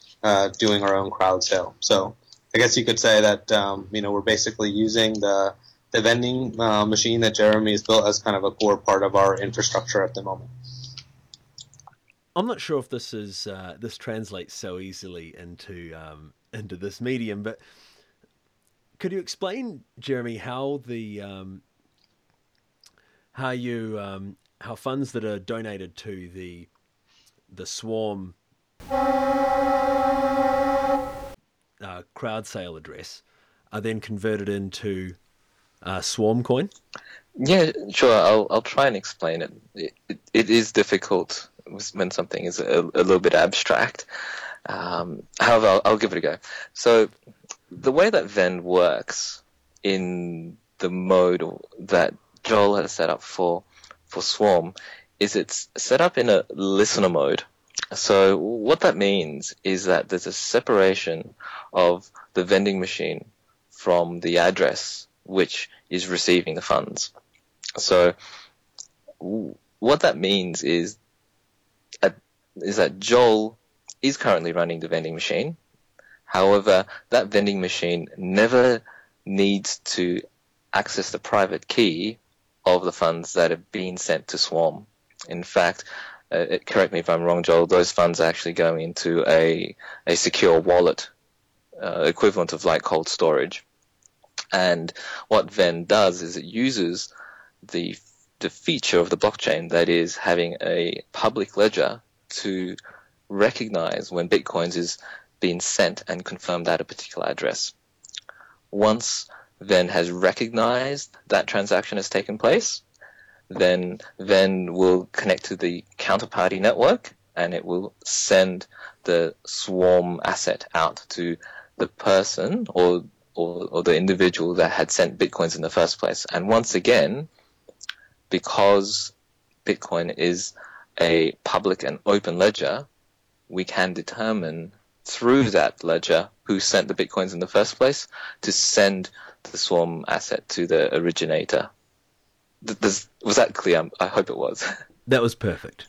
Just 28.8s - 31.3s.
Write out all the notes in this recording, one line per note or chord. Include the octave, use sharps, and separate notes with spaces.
C4 C#4